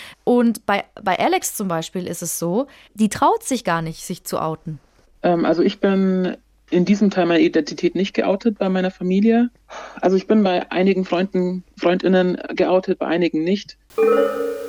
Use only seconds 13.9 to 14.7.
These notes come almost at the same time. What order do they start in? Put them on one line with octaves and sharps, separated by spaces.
A4 C#4 A#4 C5 C#5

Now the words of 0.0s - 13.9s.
Und bei, bei Alex zum Beispiel ist es so, die traut sich gar nicht, sich zu outen. Ähm, also ich bin in diesem Teil meiner Identität nicht geoutet bei meiner Familie. Also ich bin bei einigen Freunden, Freundinnen geoutet, bei einigen nicht.